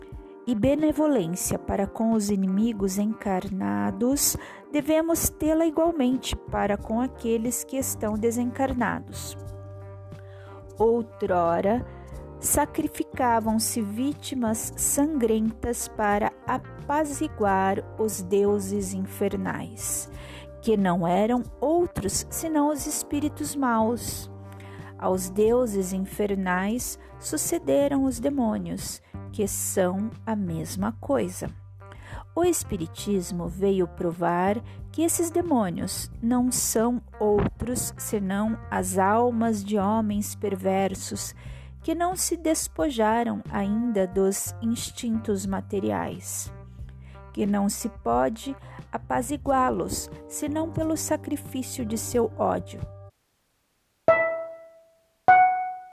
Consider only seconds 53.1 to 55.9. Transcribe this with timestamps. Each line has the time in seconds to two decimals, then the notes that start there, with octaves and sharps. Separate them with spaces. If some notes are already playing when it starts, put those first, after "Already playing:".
54.08 E5
55.28 F#5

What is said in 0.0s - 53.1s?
e benevolência para com os inimigos encarnados, devemos tê-la igualmente para com aqueles que estão desencarnados. Outrora, sacrificavam-se vítimas sangrentas para apaziguar os deuses infernais, que não eram outros senão os espíritos maus. Aos deuses infernais sucederam os demônios, que são a mesma coisa. O Espiritismo veio provar que esses demônios não são outros senão as almas de homens perversos que não se despojaram ainda dos instintos materiais, que não se pode apaziguá-los senão pelo sacrifício de seu ódio,